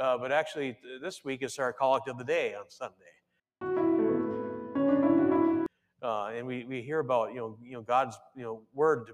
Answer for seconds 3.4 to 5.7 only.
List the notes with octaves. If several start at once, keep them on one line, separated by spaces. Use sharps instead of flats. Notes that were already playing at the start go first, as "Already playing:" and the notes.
F#4
E4
A3
B3
C#4
D4
E4
F#4
E4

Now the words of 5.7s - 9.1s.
Uh, and we, we hear about you know you know God's you know word to